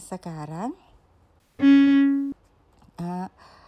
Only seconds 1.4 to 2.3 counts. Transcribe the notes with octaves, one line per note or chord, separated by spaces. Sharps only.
C#4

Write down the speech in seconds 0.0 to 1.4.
sekarang